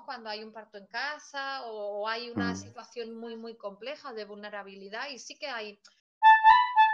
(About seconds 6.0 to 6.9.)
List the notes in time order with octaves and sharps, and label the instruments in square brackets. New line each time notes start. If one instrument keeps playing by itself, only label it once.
[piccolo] A5
A5
B5
A5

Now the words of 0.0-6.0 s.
cuando hay un parto en casa o, hay una mm. situación muy, muy compleja de vulnerabilidad y sí que hay